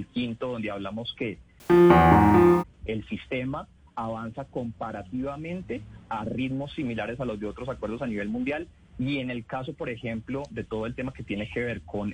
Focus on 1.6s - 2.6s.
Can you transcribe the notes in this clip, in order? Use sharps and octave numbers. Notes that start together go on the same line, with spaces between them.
F3
E2
G#2
F3